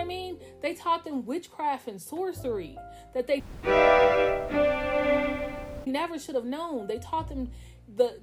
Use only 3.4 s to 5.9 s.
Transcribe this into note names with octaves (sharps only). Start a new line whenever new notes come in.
D#4 G4 B4 D5 E5 F5
C4 D4